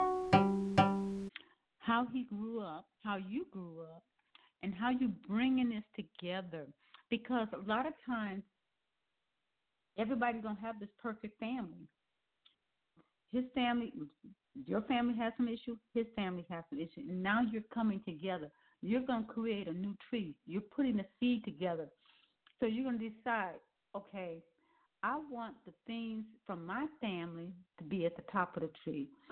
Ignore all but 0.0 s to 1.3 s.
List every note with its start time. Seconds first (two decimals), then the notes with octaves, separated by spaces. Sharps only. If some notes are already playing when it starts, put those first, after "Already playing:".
Already playing: F#4
0.33 G3
0.78 G3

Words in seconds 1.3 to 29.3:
how he grew up, how you grew up, and how you bringing this together. Because a lot of times, everybody's gonna have this perfect family. His family, your family has some issue. His family has some issue, and now you're coming together you're going to create a new tree. You're putting a seed together. So you're going to decide, okay, I want the things from my family to be at the top of the tree,